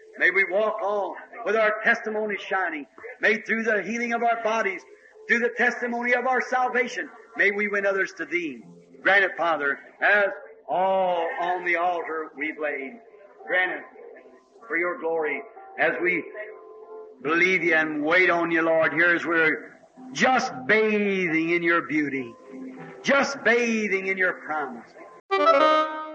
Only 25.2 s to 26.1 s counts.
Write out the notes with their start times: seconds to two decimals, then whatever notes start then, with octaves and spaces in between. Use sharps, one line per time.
25.32 G4
25.39 D4
25.46 E5
25.53 C#4
25.60 D#4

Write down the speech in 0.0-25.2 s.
May we walk on with our testimony shining. May through the healing of our bodies, through the testimony of our salvation, may we win others to Thee. Grant it, Father, as all on the altar we've laid. Grant it for Your glory as we believe You and wait on You, Lord. Here as we're just bathing in Your beauty, just bathing in Your promise,